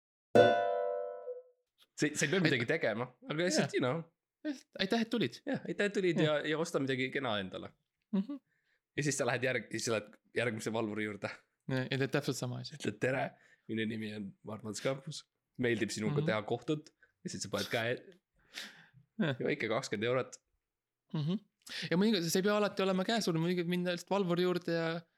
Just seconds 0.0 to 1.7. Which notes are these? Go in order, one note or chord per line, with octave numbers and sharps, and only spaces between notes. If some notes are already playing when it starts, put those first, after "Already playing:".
B4 C5 D5 E5 F5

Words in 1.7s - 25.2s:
sa ei pea midagi tegema, aga lihtsalt, you know, aitäh, et tulid jah, aitäh, et tulid ja, ja osta midagi kena endale. mm. -hmm. ja siis sa lähed järg, siis sa lähed järgmise valvuri juurde, ja teed täpselt sama asja. ütled tere, minu nimi on Mart-Mats Kampus. meeldib sinuga mm. -hmm. teha kohtut ja siis sa paned käe väike kakskümmend eurot. Mhm. ja mõnikord see ei pea alati olema käesul, mõnikord minna lihtsalt valvuri juurde ja